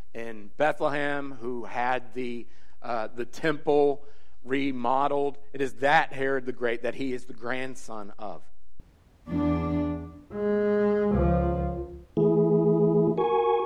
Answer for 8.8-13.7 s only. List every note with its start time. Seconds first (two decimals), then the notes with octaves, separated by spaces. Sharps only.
9.28 E2 D4
10.34 G#3
11.12 C#2 F3
12.17 E3 A3 E4 G#4
13.18 F#4 A#4 G#5 C#6